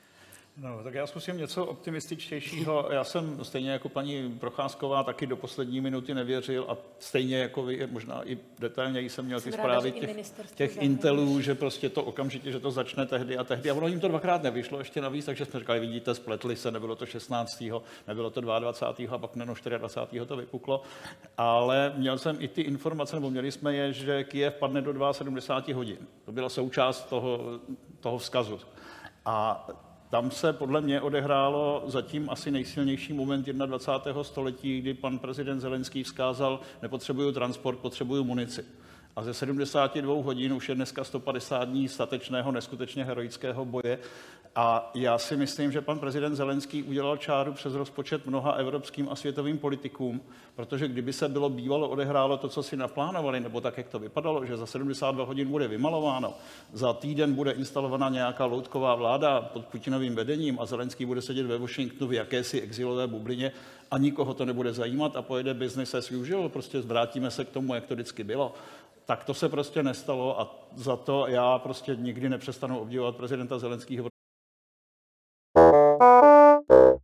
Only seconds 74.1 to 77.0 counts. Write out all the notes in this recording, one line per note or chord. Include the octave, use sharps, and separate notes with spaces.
E2
D3
B3
D4
C2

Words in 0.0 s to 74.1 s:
No, tak já zkusím něco optimističtějšího. Já jsem stejně jako paní Procházková taky do poslední minuty nevěřil a stejně jako vy, možná i detailněji jsem měl ty zprávy těch, těch intelů, že prostě to okamžitě, že to začne tehdy a tehdy. A ono jim to dvakrát nevyšlo ještě navíc, takže jsme říkali, vidíte, spletli se, nebylo to 16. nebylo to 22. a pak no 24. to vypuklo. Ale měl jsem i ty informace, nebo měli jsme je, že Kiev padne do 72 hodin. To byla součást toho, toho vzkazu. A tam se podle mě odehrálo zatím asi nejsilnější moment 21. století, kdy pan prezident Zelenský vzkázal, nepotřebuju transport, potřebuju munici. A ze 72 hodin už je dneska 150 dní statečného, neskutečně heroického boje. A já si myslím, že pan prezident Zelenský udělal čáru přes rozpočet mnoha evropským a světovým politikům, protože kdyby se bylo bývalo odehrálo to, co si naplánovali, nebo tak, jak to vypadalo, že za 72 hodin bude vymalováno, za týden bude instalovaná nějaká loutková vláda pod Putinovým vedením a Zelenský bude sedět ve Washingtonu v jakési exilové bublině a nikoho to nebude zajímat a pojede business as usual, prostě vrátíme se k tomu, jak to vždycky bylo, tak to se prostě nestalo a za to já prostě nikdy nepřestanu obdivovat prezidenta Zelenského,